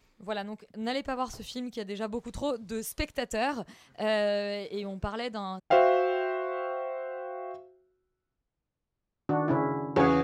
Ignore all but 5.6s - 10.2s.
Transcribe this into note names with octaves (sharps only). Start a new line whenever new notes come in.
F#4 C5 E5 F5 G5
D#3 D4 F#4
C#3 C#4 E4
E2 C#3 C#4 F#4 G#4 C#5